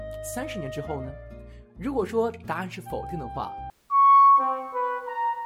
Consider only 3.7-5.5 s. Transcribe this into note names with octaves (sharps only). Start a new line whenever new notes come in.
C#6
C4
B4
A#5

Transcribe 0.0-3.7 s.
三十年之后呢？如果说答案是否定的话，